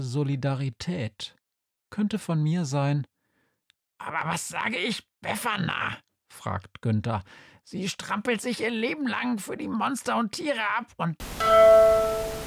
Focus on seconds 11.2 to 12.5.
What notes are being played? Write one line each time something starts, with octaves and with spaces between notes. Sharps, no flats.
A3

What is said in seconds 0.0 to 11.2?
Solidarität. Könnte von mir sein. Aber was sage ich, Befana? fragt Günther. Sie strampelt sich ihr Leben lang für die Monster und Tiere ab, und